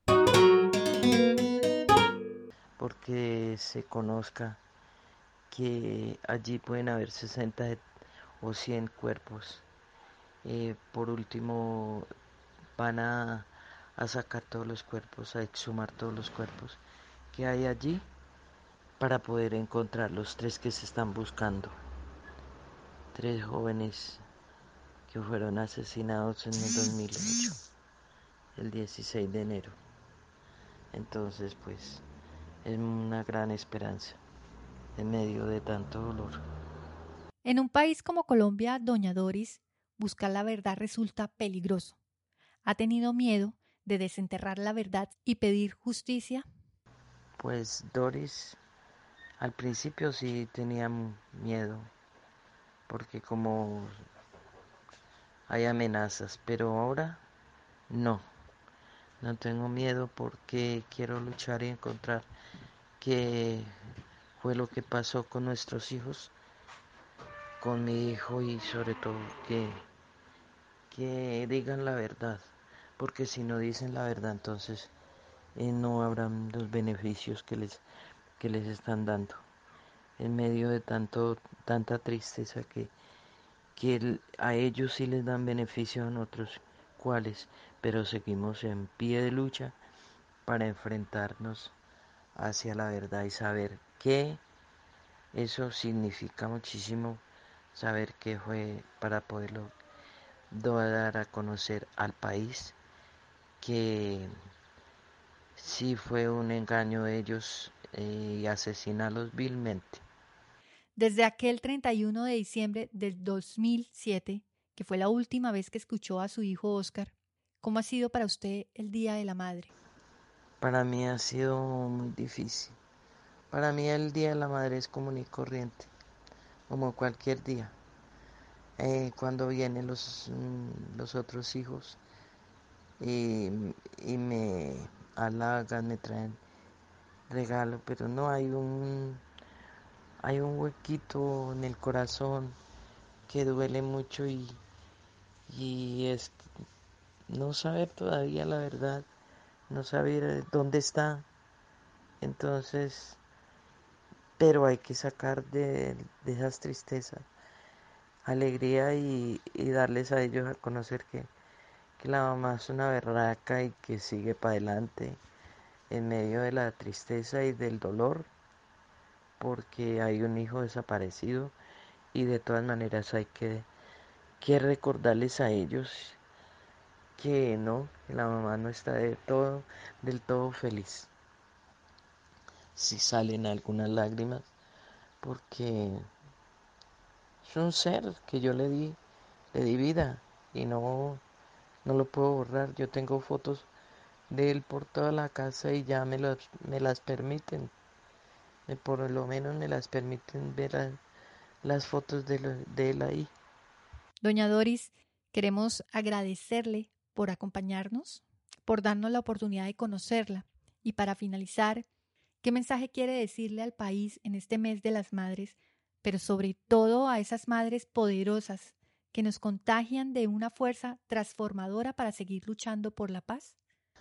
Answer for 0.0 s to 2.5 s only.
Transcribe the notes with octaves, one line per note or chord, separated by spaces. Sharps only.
D#4 F#4
B4
F#3 F#4 A#4
G#3
D#4
C#4
B3
A#3
B3
D#4
C#4 G#4
A#4